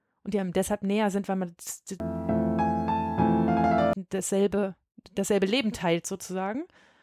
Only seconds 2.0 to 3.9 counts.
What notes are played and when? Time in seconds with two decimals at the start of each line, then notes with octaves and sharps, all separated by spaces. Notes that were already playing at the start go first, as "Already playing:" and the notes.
Already playing: F2 E3 A3 E5
2.29 F2 E3 A3 E5
2.59 G#5
2.88 A5
3.18 F2 E3 A3 G#5
3.48 F5
3.57 G#5
3.64 F5
3.71 E5
3.78 D5